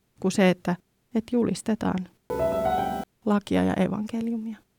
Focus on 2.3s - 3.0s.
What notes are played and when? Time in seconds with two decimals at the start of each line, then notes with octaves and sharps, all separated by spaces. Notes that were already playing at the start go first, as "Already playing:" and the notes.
Already playing: C#2 C#3 F#3 A4 B4
2.39 E5
2.52 E5
2.65 F#5
2.78 G5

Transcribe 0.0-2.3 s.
kuin se, että, että julistetaan